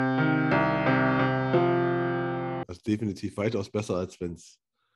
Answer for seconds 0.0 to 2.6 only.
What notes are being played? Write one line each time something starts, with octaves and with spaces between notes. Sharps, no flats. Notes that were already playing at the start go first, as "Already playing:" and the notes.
Already playing: C3
D#3
C2
C3
C3
F3